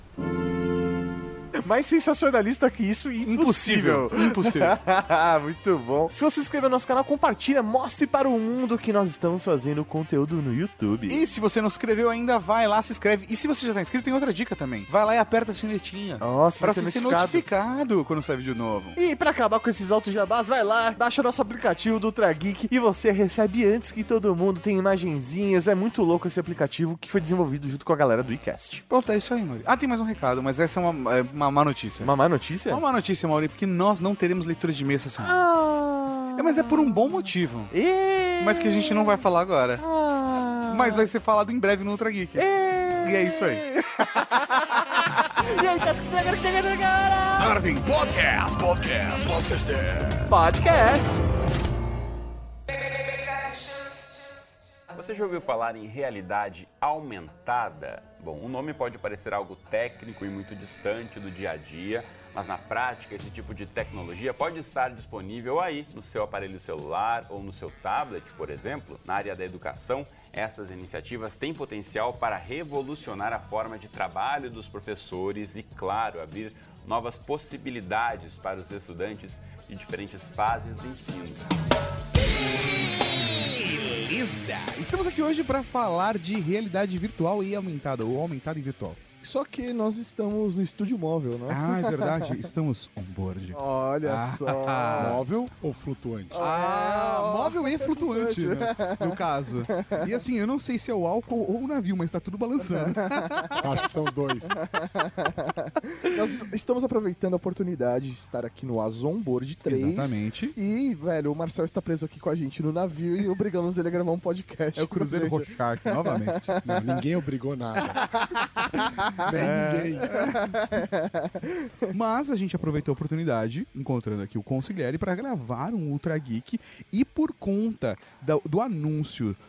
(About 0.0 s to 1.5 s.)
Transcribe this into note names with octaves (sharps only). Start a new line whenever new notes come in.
F2 D#3 G#3 C#4 F4 A4